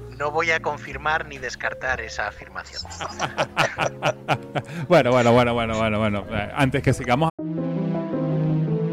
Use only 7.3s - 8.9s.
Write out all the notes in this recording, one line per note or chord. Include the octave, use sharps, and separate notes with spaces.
E3 D#4
C4
G3
D#3 E4
C4
F#3
E3 D#4
A3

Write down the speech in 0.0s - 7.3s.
no voy a confirmar ni descartar esa afirmación. bueno, bueno, bueno, bueno, bueno, bueno. Eh, Antes que sigamos